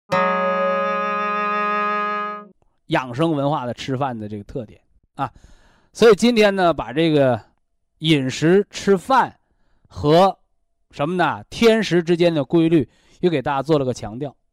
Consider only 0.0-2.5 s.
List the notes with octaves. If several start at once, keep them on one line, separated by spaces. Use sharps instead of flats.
F#3 G#3